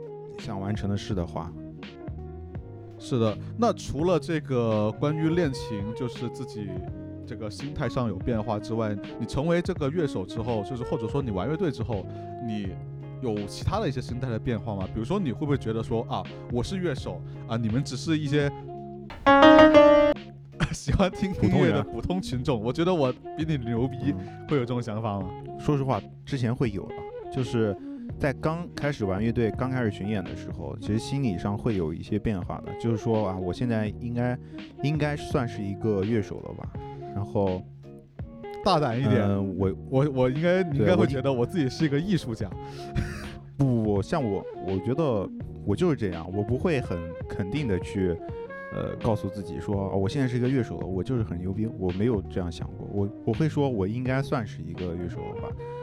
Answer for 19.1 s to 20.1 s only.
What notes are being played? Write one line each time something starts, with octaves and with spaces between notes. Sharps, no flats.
C#4
D#4
D#4
D4